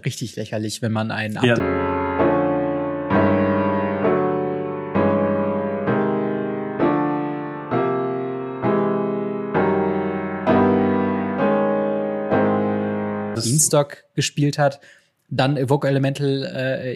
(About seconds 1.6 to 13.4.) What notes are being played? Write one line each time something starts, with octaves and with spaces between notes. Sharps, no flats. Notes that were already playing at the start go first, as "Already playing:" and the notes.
Already playing: F2 C#3 F#3 A3
D3 F3 A3 C#4
G2 D#3 G#3 C#4 E4
D3 F#3 A3
G2 E3 G#3 C#4
C3 D#3 G#3
D3 F3 A3 D4
C3 F3 A#3
C3 E3 G#3
F#2 D#3 G3
G2 D#3 G3 B3 E4
D#3 G#3 C#4
G#2 D#3 G#3 C4 E4